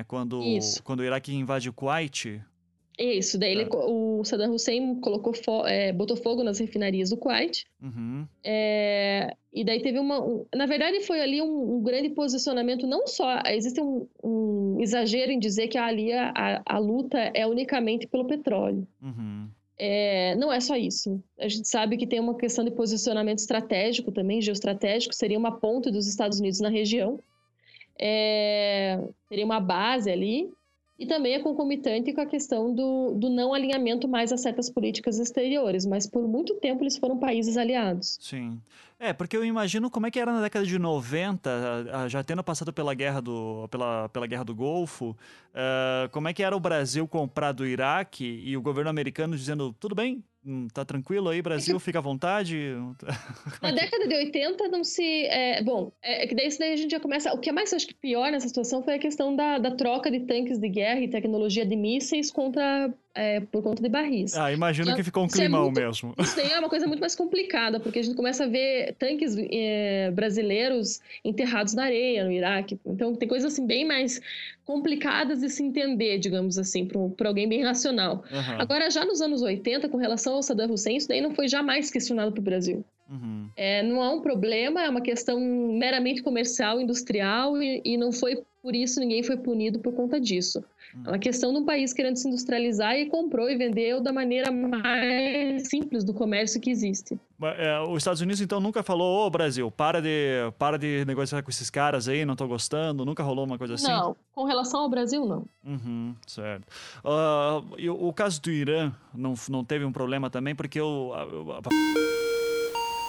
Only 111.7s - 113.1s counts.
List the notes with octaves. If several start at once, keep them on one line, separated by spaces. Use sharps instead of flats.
D#4
A#4
A#5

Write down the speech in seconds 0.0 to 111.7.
Quando, Isso. quando o Iraque invade o Kuwait. Isso, daí ele, o Saddam Hussein colocou fo- é, botou fogo nas refinarias do Kuwait. Uhum, É, e daí teve uma. um- na verdade, foi ali um, um grande posicionamento, não só. Existe um, um exagero em dizer que ali a, a, a luta é unicamente pelo petróleo. uhum, É, não é só isso. A gente sabe que tem uma questão de posicionamento estratégico também, geoestratégico, seria uma ponte dos Estados Unidos na região. É, teria uma base ali. E também é concomitante com a questão do, do não alinhamento mais a certas políticas exteriores, mas por muito tempo eles foram países aliados. sim. É, porque eu imagino como é que era na década de 90, ah, ah, já tendo passado pela guerra do, pela, pela guerra do Golfo, ah, como é que era o Brasil comprar do Iraque e o governo americano dizendo, tudo bem, tá tranquilo aí, Brasil, fica à vontade. Na década de 80 não se. É, bom, é, é que daí isso daí a gente já começa. O que é mais acho que pior nessa situação foi a questão da, da troca de tanques de guerra e tecnologia de mísseis contra. É, por conta de barris. Ah, imagino que ficou um é climão muito- mesmo. Isso daí é uma coisa muito mais complicada, porque a gente começa a ver tanques é, brasileiros enterrados na areia no Iraque. Então tem coisas assim bem mais complicadas de se entender, digamos assim, para alguém bem racional. Aham, Agora, já nos anos 80, com relação ao Saddam Hussein, isso daí não foi jamais questionado para o Brasil. uhum, É, não há um problema, é uma questão meramente comercial, industrial, e, e não foi por isso ninguém foi punido por conta disso. É uma questão de um país querendo se industrializar e comprou e vendeu da maneira mais simples do comércio que existe. É, os Estados Unidos então nunca falou, ô Brasil, para de, para de negociar com esses caras aí, não tô gostando, nunca rolou uma coisa assim? Não, com relação ao Brasil, não. Uhum, certo. Ah, e o, o caso do Irã não, não teve um problema também, porque a-